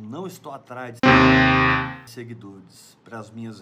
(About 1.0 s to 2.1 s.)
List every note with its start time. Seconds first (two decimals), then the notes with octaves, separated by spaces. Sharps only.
1.03 D#2 C3 C4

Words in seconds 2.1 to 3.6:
seguidores para as minhas